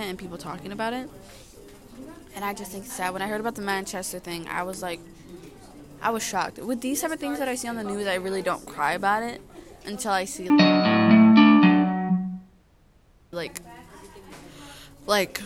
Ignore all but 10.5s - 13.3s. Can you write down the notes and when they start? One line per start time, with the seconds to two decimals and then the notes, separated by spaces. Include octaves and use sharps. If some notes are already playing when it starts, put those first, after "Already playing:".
Already playing: D4
10.59 F#3 D#5
10.85 A2
11.11 A3
11.37 D4
11.63 F#3